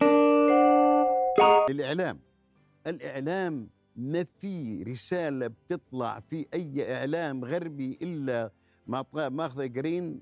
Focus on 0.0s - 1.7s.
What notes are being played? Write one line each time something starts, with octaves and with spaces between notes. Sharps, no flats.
D4 A#4
C5 F#5
G#4 D#5 F#5 A#5 C#6 D#6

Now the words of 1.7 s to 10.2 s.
الإعلام. الإعلام ما في رسالة بتطلع في أي إعلام غربي إلا ماخذة جرين